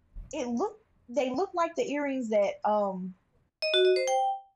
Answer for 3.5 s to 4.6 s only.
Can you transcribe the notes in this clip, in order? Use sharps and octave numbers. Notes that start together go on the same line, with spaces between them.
D#5
F#4
D#5
C5
G5